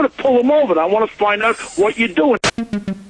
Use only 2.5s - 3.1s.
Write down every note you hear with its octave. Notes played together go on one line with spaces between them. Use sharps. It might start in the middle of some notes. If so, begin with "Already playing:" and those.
A#3
G#3
G3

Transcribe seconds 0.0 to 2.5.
going to pull them over. And I want to find out what you're doing.